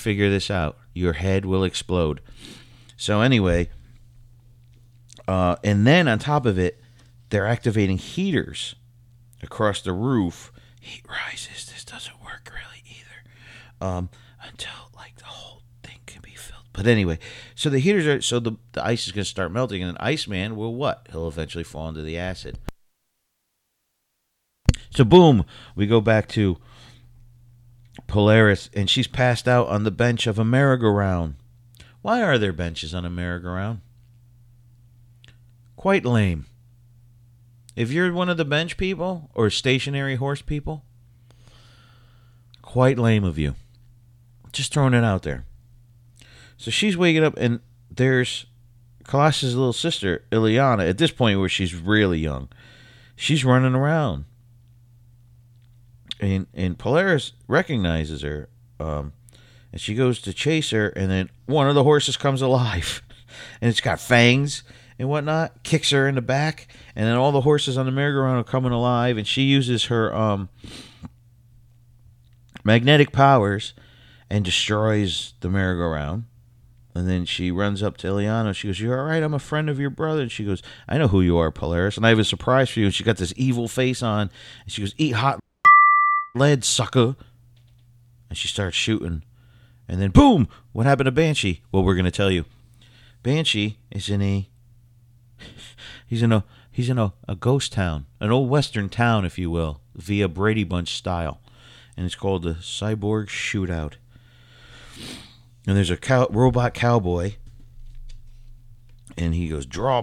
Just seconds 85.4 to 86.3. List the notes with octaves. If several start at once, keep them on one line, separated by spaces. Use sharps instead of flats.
D6 B6